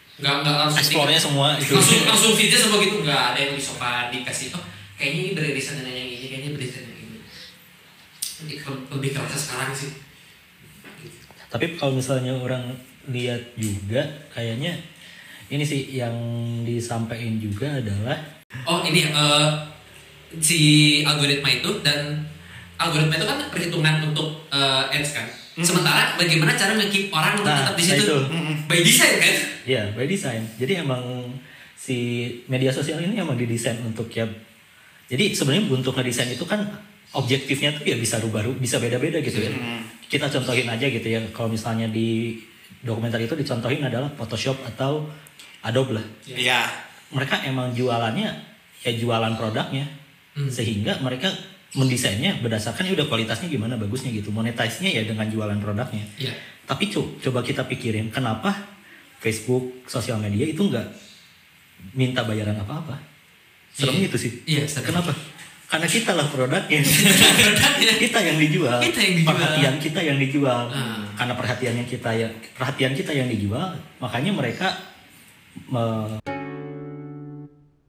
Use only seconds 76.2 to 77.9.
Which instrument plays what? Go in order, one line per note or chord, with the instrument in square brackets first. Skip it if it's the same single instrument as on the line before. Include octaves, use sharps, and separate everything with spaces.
[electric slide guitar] D3 F#4 A4 [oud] C#4